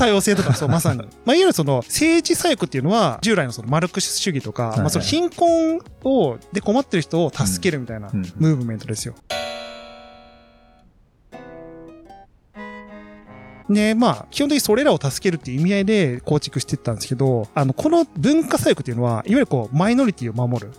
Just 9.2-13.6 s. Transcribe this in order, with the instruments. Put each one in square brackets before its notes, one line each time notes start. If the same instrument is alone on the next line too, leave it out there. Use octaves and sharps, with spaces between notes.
[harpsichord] A#3 B3 E4 F#4 D5 E5
[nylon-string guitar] C3 E3 B3 E5 F#5
D#5
G3 G5
[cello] G#3 B4
G#3 D#4
G#2 C3